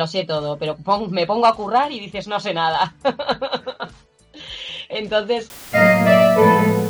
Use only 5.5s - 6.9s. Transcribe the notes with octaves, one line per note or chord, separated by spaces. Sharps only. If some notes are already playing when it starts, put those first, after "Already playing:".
A2 F#3 A#3 D#5 F5
D5 E5
A2 F3 G#3 B3 A4 B4